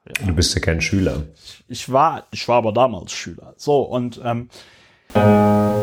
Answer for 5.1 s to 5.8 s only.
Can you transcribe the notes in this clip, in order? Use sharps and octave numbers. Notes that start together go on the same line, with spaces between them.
G#2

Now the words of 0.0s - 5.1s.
Ja. Du bist ja kein Schüler. Ich war, ich war aber damals Schüler. So, und ähm,